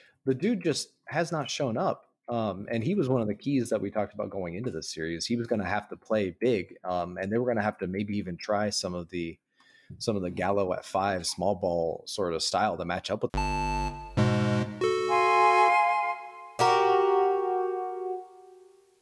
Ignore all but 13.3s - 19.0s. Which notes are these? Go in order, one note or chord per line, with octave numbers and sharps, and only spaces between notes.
G1 A5
G#2 B2 G#3
F#4 A4
F5 G#5 C6
F#4 G4 A#4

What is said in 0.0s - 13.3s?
the dude just has not shown up. Um, and he was one of the keys that we talked about going into this series. He was going to have to play big, um, and they were going to have to maybe even try some of the some of the Gallo at five small ball sort of style to match up with